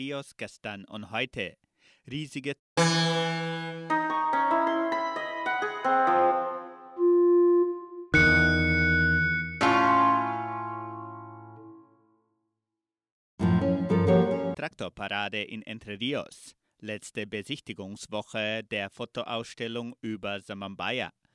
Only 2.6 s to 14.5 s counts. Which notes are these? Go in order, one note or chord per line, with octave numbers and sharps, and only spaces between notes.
E3
D#4
C#6
C#4
E4
C6
B5
D#5
F#5
G#4
C4
F3
F4
E2 D#3 F#6 C#7
A2 C#4 F4
F#2 A2 F3
C#4
G2 F3 A4 A#4
F3 A#3 F#4 G4 C#5
C#4